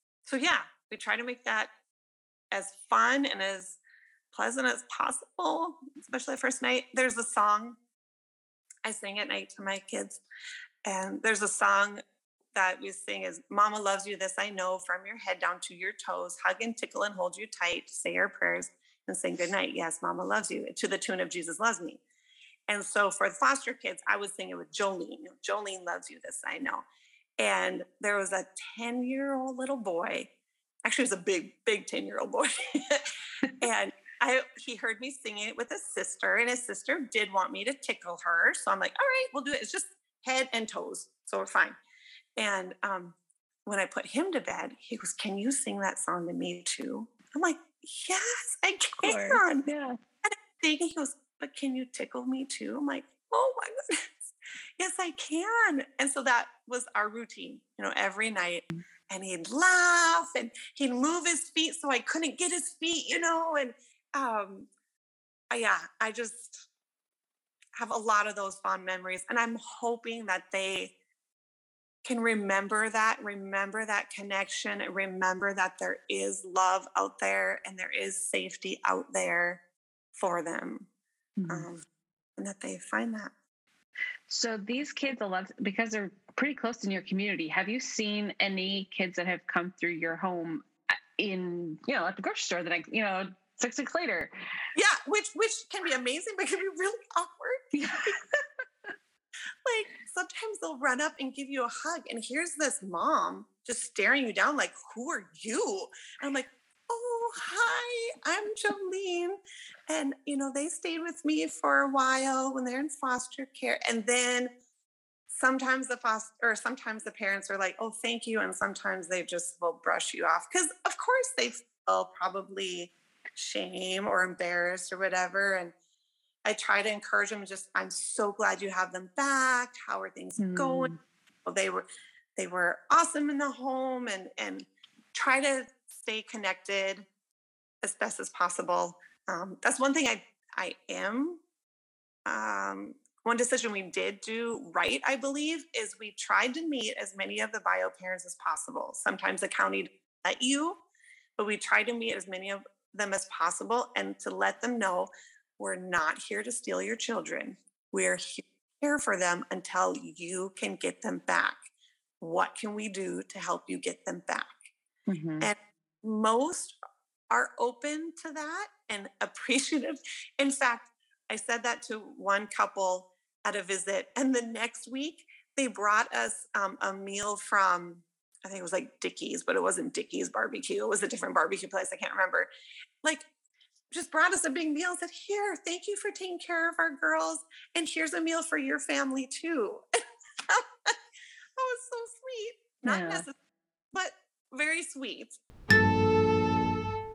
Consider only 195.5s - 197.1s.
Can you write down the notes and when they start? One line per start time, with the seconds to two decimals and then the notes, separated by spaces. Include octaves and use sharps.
195.70 A#1 G2 A4 A6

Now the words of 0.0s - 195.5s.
so, yeah, we try to make that as fun and as pleasant as possible, especially the first night. There's a song I sing at night to my kids, and there's a song that we sing is Mama loves you, this I know, from your head down to your toes, hug and tickle and hold you tight, say our prayers and sing good night. Yes, Mama loves you, to the tune of Jesus loves me. And so for the foster kids, I was singing with Jolene. Jolene loves you, this I know. And there was a 10 year old little boy, actually, it was a big, big 10 year old boy. and I he heard me singing it with his sister, and his sister did want me to tickle her. So I'm like, all right, we'll do it. It's just head and toes. So we're fine. And um, when I put him to bed, he goes, Can you sing that song to me too? I'm like, Yes, I can. Yeah. And he goes, But can you tickle me too? I'm like, Oh my goodness. Yes, I can. And so that was our routine, you know, every night. And he'd laugh and he'd move his feet so I couldn't get his feet, you know, and um, yeah, I just have a lot of those fond memories. And I'm hoping that they can remember that, remember that connection, remember that there is love out there and there is safety out there for them. Mm-hmm. Um, and that they find that. So these kids, a lot because they're pretty close in your community. Have you seen any kids that have come through your home uh, in you know at the grocery store that I you know six weeks later. Yeah, which which can be amazing, but can be really awkward. Like sometimes they'll run up and give you a hug, and here's this mom just staring you down, like, "Who are you?" And I'm like, "Oh, hi, I'm Jolene," and you know they stayed with me for a while when they're in foster care, and then sometimes the foster or sometimes the parents are like, "Oh, thank you," and sometimes they just will brush you off because, of course, they feel probably shame or embarrassed or whatever. And I try to encourage them just, I'm so glad you have them back. How are things mm. going? Well, they were they were awesome in the home and and try to stay connected as best as possible. Um, that's one thing I I am. Um, one decision we did do right, I believe, is we tried to meet as many of the bio parents as possible. Sometimes the county let you, but we tried to meet as many of them as possible and to let them know we're not here to steal your children. We're here for them until you can get them back. What can we do to help you get them back? Mm-hmm. And most are open to that and appreciative. In fact, I said that to one couple at a visit, and the next week they brought us um, a meal from I think it was like Dickey's, but it wasn't Dickey's barbecue. It was a different barbecue place. I can't remember. Like, just brought us a big meal. Said, "Here, thank you for taking care of our girls, and here's a meal for your family too." that was so sweet. Not yeah. necessary, but very sweet.